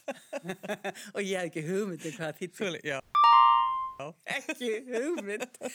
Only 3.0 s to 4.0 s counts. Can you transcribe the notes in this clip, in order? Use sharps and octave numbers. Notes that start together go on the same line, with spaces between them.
D6
A#5
C6